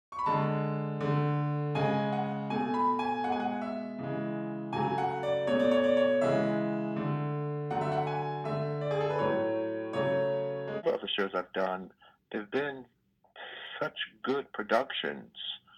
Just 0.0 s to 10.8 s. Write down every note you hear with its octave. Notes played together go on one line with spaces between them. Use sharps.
C#6
B5
D3 G#3 A5
D3 A3
C#3 G#3 G#5
F#5
B2 A3 G#5
B5
G#5
B2 G#3 F#5
G#5
F#5
E5
C#3 E3 G#3
C#3 F#3 A3 G#5
F#5
D5
B2 A3 C#5
D5
C#5
D5
C#5
C#3 E3 G#3 E5
D3 A3
D3 F#3 A3 F#5
E5
F#5
G#5
D3 A3 E5
D5
G#4
A4
B4
A2 F#3 A3 C#5
C#3 F#3 A3 C#5
G#3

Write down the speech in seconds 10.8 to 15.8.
the other shows I've done, they've been such good productions,